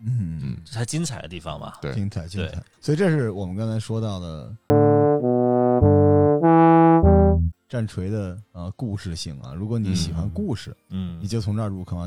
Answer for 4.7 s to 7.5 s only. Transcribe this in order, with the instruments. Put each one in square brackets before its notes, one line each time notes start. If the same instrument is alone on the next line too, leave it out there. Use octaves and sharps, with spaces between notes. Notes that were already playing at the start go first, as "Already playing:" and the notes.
Already playing: [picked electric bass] A2 A3 D4 [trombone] D3
[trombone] B2
[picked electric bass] G2 G3 D4 [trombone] D3
[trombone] E3
[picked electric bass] E2 E3 B3 [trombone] G3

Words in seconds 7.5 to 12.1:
战锤的呃故事性啊。如果你喜欢故事，嗯你，就从这儿入坑啊。